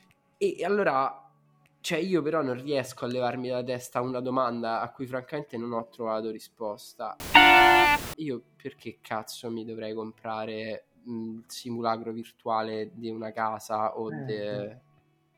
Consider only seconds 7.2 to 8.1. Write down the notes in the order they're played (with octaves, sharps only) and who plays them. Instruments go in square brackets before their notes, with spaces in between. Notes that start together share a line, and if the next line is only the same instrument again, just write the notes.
[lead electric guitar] D4 [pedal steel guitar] F4 F#5 A#5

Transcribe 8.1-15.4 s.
Io perché cazzo mi dovrei comprare il simulacro virtuale di una casa o eh, de...